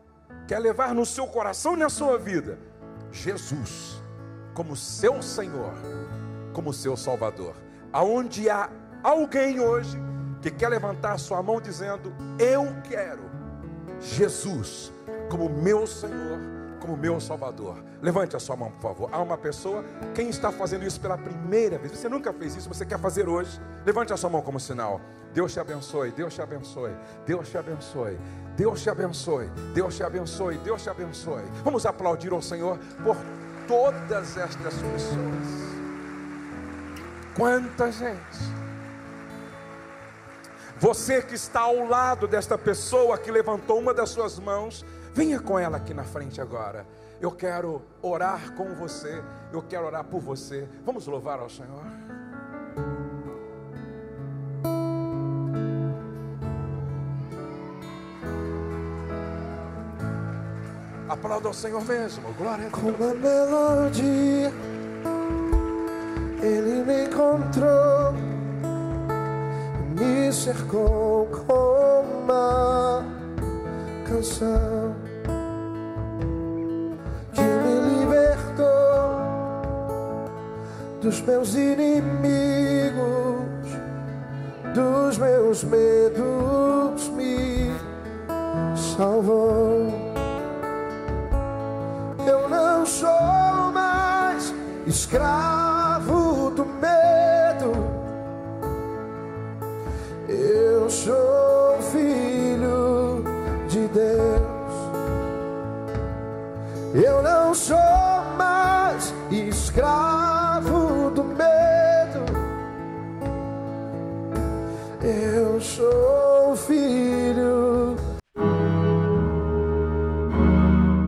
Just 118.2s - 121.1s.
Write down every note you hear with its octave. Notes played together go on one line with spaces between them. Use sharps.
G2 E3 G#4
D#2
D#2 F#3